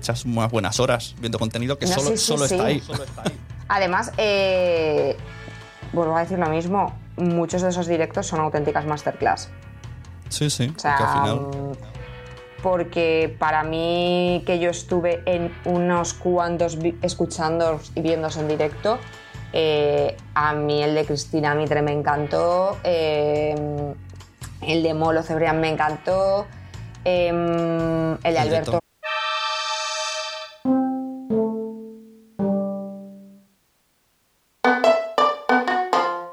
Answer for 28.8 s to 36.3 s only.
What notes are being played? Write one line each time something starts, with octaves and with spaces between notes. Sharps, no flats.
D#5 A5 D6 E6 G6
C4
A3
G3
B3
E5
D5
B3
F#4
F3